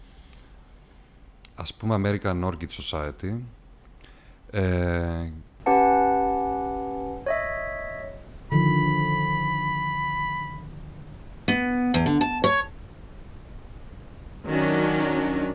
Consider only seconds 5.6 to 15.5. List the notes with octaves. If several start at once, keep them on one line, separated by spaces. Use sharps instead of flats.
C#4 G4 B4 F#5 A5
C#5 D#5 E5
D3 D#3 F3 B5
B3
E2
D3
A5
C#5
D#3 F#3 C#4 D4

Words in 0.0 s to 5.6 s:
ας πούμε American Orchid Society ε,